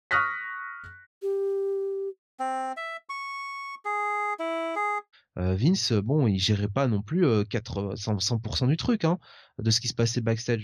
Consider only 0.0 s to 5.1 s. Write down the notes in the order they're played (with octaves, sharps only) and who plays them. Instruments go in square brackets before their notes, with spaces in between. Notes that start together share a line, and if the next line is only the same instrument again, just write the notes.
[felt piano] C#6 D#6 F6 F#6 A#6 B6
[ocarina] G4
[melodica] C4
E5
C#6
G#4
E4
G#4